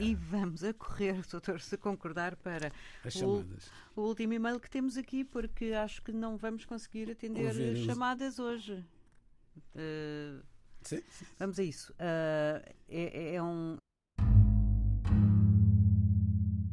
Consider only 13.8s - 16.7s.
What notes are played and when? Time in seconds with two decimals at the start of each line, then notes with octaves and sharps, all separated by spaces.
14.18 G#1 G2
15.05 F2 G#2